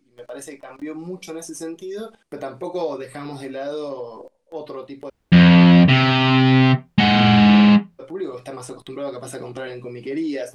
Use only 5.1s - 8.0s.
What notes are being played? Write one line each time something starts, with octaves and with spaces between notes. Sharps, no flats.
F2
C3
G#3 F#5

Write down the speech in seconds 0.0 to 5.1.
me parece que cambió mucho en ese sentido, pero tampoco dejamos de lado otro tipo